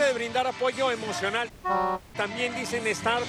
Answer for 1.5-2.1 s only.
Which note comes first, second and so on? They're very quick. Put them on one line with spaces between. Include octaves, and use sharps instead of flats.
F#4 G3 F#3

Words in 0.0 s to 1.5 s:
de brindar apoyo emocional,